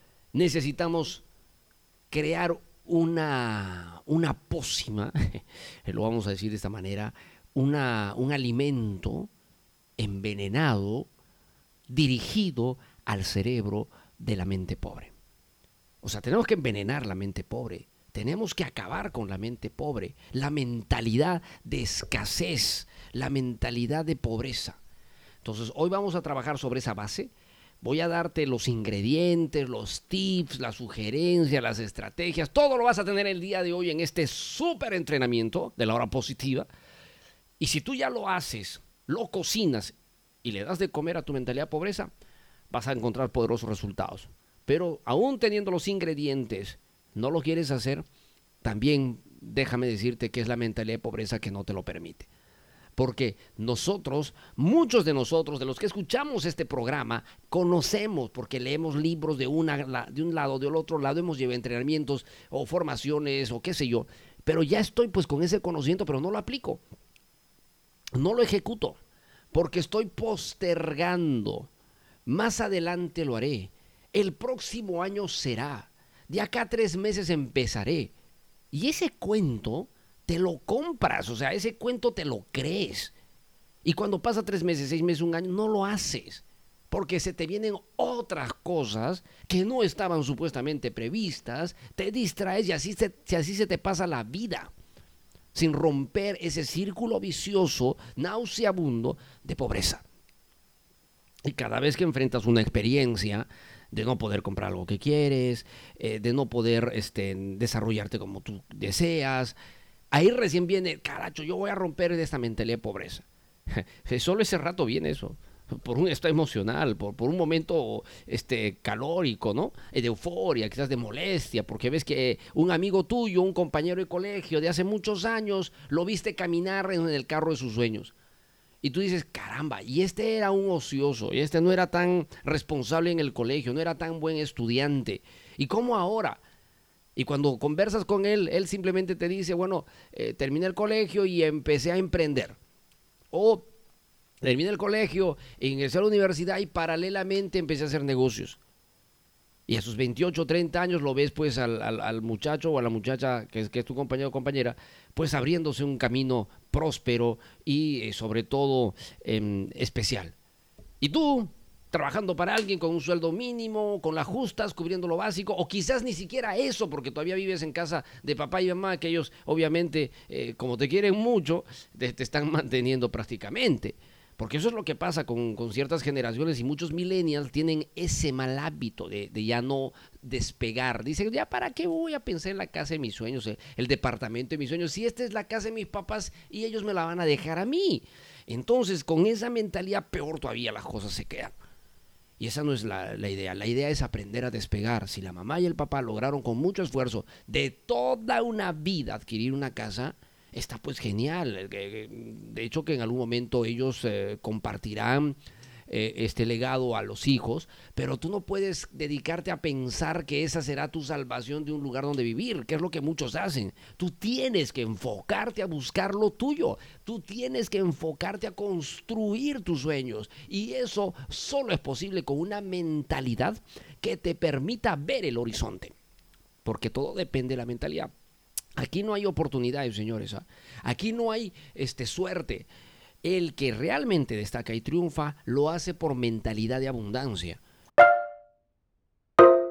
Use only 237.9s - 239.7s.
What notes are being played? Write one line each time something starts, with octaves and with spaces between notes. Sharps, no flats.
D5 F5 F6
F4 A#4 C5 E5 D#6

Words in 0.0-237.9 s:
Necesitamos crear una, una pócima, lo vamos a decir de esta manera, una, un alimento envenenado dirigido al cerebro de la mente pobre. O sea, tenemos que envenenar la mente pobre. Tenemos que acabar con la mente pobre, la mentalidad de escasez, la mentalidad de pobreza. Entonces, hoy vamos a trabajar sobre esa base. Voy a darte los ingredientes, los tips, las sugerencias, las estrategias. Todo lo vas a tener el día de hoy en este súper entrenamiento de la hora positiva. Y si tú ya lo haces, lo cocinas y le das de comer a tu mentalidad pobreza, vas a encontrar poderosos resultados. Pero aún teniendo los ingredientes, no lo quieres hacer, también déjame decirte que es la mentalidad de pobreza que no te lo permite. Porque nosotros, muchos de nosotros, de los que escuchamos este programa, conocemos, porque leemos libros de, de un lado, del otro lado, hemos llevado entrenamientos o formaciones o qué sé yo, pero ya estoy pues con ese conocimiento, pero no lo aplico. No lo ejecuto, porque estoy postergando. Más adelante lo haré. El próximo año será de acá a tres meses empezaré. Y ese cuento te lo compras, o sea, ese cuento te lo crees. Y cuando pasa tres meses, seis meses, un año, no lo haces. Porque se te vienen otras cosas que no estaban supuestamente previstas, te distraes y así se, así se te pasa la vida. Sin romper ese círculo vicioso, nauseabundo de pobreza. Y cada vez que enfrentas una experiencia de no poder comprar algo que quieres, eh, de no poder este, desarrollarte como tú deseas. Ahí recién viene, caracho, yo voy a romper esta mentalidad de pobreza. Solo ese rato viene eso, por un estado emocional, por, por un momento este, calórico, ¿no? De euforia, quizás de molestia, porque ves que un amigo tuyo, un compañero de colegio de hace muchos años, lo viste caminar en el carro de sus sueños y tú dices, caramba, y este era un ocioso, y este no era tan responsable en el colegio, no era tan buen estudiante. ¿Y cómo ahora? Y cuando conversas con él, él simplemente te dice, bueno, eh, terminé el colegio y empecé a emprender. O terminé el colegio, ingresé a la universidad y paralelamente empecé a hacer negocios. Y a sus 28 30 años lo ves pues al, muchacho o a la muchacha que es, tu compañero o compañera, pues abriéndose un camino próspero y eh, sobre todo em, especial. Y tú, trabajando para alguien con un sueldo mínimo, con las justas, cubriendo lo básico, o quizás ni siquiera eso, porque todavía vives en casa de papá y mamá, que ellos obviamente, eh, como te quieren mucho, te están manteniendo prácticamente. Porque eso es lo que pasa con, con ciertas generaciones y muchos millennials tienen ese mal hábito de, de, ya no despegar. Dicen, ya para qué voy a pensar en la casa de mis sueños, el, el departamento de mis sueños, si esta es la casa de mis papás y ellos me la van a dejar a mí. Entonces, con esa mentalidad, peor todavía las cosas se quedan. Y esa no es la, la, idea. La idea es aprender a despegar. Si la mamá y el papá lograron con mucho esfuerzo de toda una vida adquirir una casa, está pues genial. De hecho que en algún momento ellos eh, compartirán eh, este legado a los hijos, pero tú no puedes dedicarte a pensar que esa será tu salvación de un lugar donde vivir, que es lo que muchos hacen. Tú tienes que enfocarte a buscar lo tuyo, tú tienes que enfocarte a construir tus sueños y eso solo es posible con una mentalidad que te permita ver el horizonte, porque todo depende de la mentalidad. Aquí no hay oportunidades, señores. ¿ah? Aquí no hay este, suerte. El que realmente destaca y triunfa lo hace por mentalidad de abundancia.